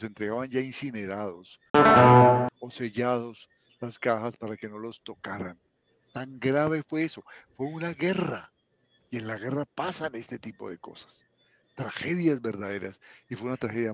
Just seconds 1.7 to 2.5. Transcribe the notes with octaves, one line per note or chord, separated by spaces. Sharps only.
D3
A3
B2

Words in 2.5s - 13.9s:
o sellados las cajas para que no los tocaran. Tan grave fue eso. Fue una guerra. Y en la guerra pasan este tipo de cosas. Tragedias verdaderas. Y fue una tragedia